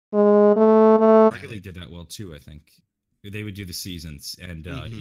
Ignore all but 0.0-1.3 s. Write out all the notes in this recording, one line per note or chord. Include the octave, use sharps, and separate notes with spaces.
G#3
A3
A3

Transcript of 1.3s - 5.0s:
at Rocket. League did that well too. I think they would do the seasons and uh, Mhm.